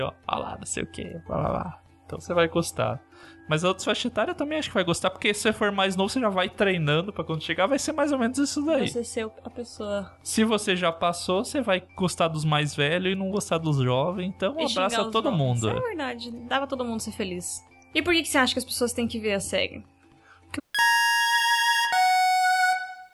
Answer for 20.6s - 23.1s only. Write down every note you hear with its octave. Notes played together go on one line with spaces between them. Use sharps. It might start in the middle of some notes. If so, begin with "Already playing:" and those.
A#5 G#6
F#5